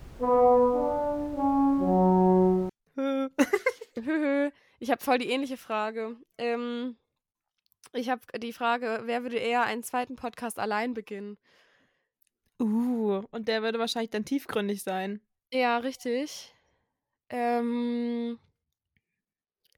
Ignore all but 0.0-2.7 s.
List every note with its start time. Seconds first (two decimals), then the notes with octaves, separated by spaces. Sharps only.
0.20 B3
0.74 D4
1.35 C#4
1.79 F#3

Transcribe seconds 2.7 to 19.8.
ich habe voll die ähnliche Frage. Ähm, ich habe die Frage, wer würde eher einen zweiten Podcast allein beginnen? Uh, und der würde wahrscheinlich dann tiefgründig sein. Ja, richtig. Ähm,